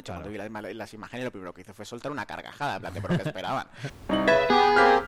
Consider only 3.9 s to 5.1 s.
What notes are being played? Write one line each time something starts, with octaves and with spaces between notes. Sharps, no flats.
C2 D#4 F#7
C#3 B4 E5 G#6 A6
B3 G4 G#4
A#3 C4 G4 F6 G6 B6